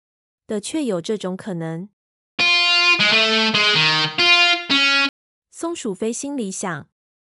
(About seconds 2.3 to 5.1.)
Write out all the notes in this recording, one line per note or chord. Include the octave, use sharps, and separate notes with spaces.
F4
G#3
A3
G#3
D#3
F4
C#4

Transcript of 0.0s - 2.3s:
的确有这种可能。